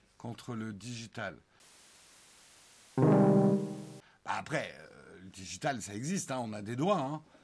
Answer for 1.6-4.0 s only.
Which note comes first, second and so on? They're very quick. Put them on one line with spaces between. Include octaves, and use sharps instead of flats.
C3 D#3 G#3 G3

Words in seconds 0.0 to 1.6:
contre le digital.